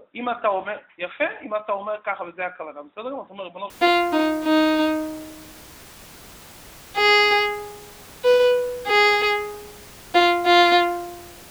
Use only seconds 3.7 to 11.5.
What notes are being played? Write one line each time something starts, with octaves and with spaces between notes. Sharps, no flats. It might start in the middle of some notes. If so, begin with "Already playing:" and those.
F4
D#4
D#4
G#4
B4
G#4
F4
F4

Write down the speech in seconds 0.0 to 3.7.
אם אתה אומר, יפה, אם אתה אומר ככה וזה הכוונה, בסדר גמור, אתה אומר, ריבונו